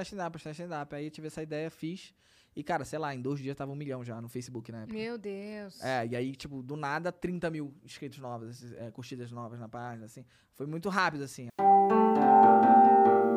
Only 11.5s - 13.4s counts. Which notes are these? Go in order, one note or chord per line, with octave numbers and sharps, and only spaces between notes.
G3
A3
D3
C3
A#2
C3
C3
A#2